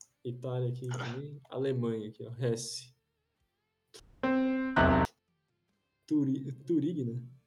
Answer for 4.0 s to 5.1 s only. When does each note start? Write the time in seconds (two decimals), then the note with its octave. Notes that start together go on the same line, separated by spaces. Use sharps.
4.23 C4
4.76 E1 B1 C3 F#6